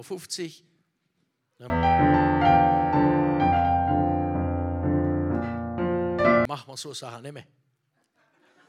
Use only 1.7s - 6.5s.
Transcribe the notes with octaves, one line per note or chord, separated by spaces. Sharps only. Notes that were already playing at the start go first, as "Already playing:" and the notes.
Already playing: E2 E5
G5
D3 F3
A5
F5
E2 G5
D3 F3 A5
F2 G5
F5
G5
D3 F3 F5
F2
D3 F3
A#2
F3
D5
A#2 E5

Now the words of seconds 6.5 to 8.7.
machen wir so Sachen nicht mehr.